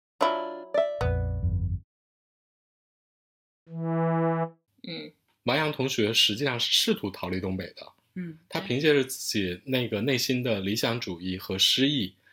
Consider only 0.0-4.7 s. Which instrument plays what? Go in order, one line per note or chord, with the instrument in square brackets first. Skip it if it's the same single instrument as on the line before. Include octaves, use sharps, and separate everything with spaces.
[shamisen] F#3 E4 [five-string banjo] D4 F4
[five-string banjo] D5 E5
[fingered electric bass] A#1 F2 [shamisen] B3
[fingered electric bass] G1 F2
[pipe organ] E3